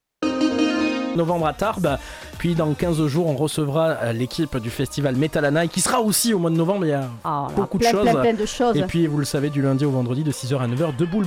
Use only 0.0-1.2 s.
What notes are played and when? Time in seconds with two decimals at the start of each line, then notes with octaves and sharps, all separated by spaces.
0.22 C4 D#4
0.41 D#4
0.50 A#3
0.58 D#4
0.70 F4
0.77 C4 D#4